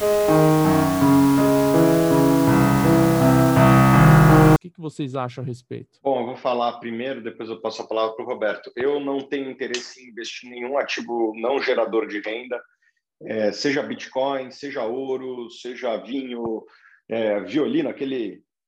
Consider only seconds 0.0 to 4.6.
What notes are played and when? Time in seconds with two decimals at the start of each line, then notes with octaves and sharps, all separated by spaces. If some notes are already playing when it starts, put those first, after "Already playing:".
Already playing: G#3
0.28 D#3
0.65 F#2
1.01 C#3
1.38 G#3
1.74 E3
2.10 C#3
2.47 C2
2.84 E3
3.20 C3
3.56 C2
3.93 G#1
4.29 D#3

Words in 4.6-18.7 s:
O que, que vocês acham a respeito? Bom, eu vou falar primeiro, depois eu passo a palavra para o Roberto. Eu não tenho interesse em investir em nenhum ativo não gerador de renda, é, seja Bitcoin, seja ouro, seja vinho, é, violino, aquele,